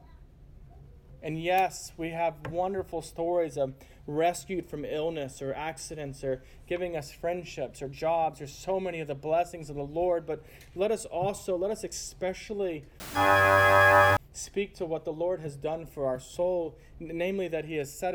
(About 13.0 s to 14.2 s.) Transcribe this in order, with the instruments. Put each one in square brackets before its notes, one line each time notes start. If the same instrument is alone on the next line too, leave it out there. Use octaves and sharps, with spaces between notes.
[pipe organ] G2 D4 G#5 G#6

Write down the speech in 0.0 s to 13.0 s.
And yes, we have wonderful stories of rescued from illness or accidents or giving us friendships or jobs or so many of the blessings of the Lord. But let us also, let us especially